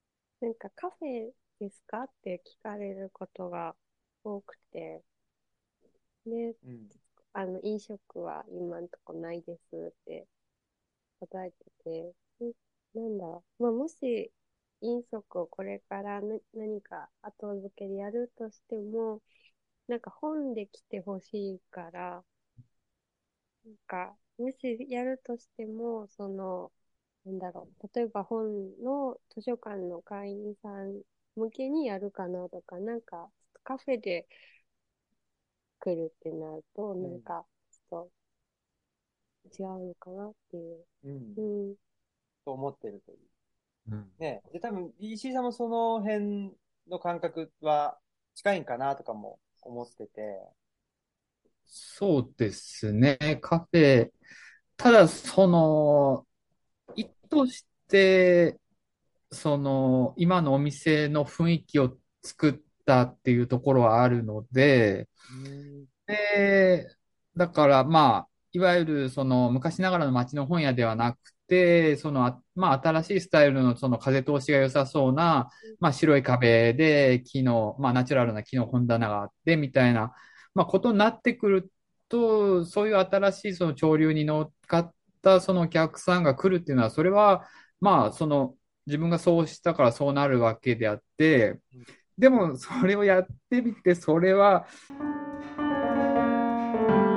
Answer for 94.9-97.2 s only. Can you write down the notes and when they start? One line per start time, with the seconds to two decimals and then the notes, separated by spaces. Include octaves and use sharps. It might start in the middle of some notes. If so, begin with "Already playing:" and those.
Already playing: C#4
95.00 D4
95.58 D4
95.70 C#4
95.83 A#3
95.95 C#4
96.16 A#3
96.74 A3
96.89 G3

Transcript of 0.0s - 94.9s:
なんかカフェですか？って聞かれることが多くて、で、うん。あの、飲食は今んとこないですって答えてて、んなんだ？ろう。まあ、もし飲食をこれからな何か後付けでやるとしても、なんか本で来てほしいから、なんか、もしやるとしても、その、なんだろう。例えば本の図書館の会員さん向けにやるかなとか、なんか、カフェで来るってなると、んなんか、ちょっと違うのかなっていう。うんう。ん。と思ってるという。うんね。で、多分、石井さんもその辺の感覚は近いんかなとかも思ってて。そうですね。カフェ。ただ、その、意図して、その、今のお店の雰囲気を作ったっていうところはあるので、うん。で、だからまあ、いわゆるその昔ながらの街の本屋ではなくて、その、あまあ、新しいスタイルのその風通しが良さそうな、まあ、白い壁で木の、まあ、ナチュラルな木の本棚があって、みたいな、まあ、ことになってくると、そういう新しいその潮流に乗っかったそのお客さんが来るっていうのは、それは、まあ、その、自分がそうしたからそうなるわけであって、でも、それをやってみて、それは、